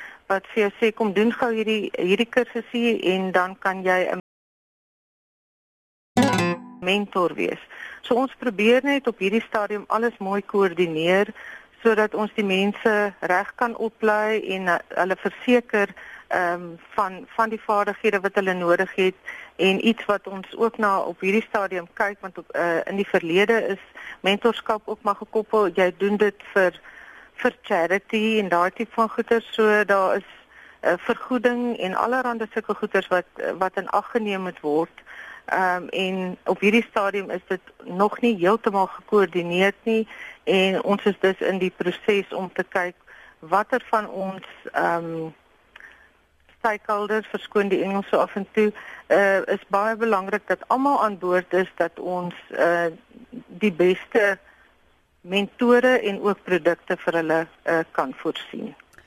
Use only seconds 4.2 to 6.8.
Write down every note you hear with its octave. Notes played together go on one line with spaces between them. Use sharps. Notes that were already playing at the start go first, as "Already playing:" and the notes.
B3
C#4
B2
F#3
F3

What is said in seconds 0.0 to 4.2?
wat vir jou sê kom doen gou hierdie hierdie kursusie en dan kan jy 'n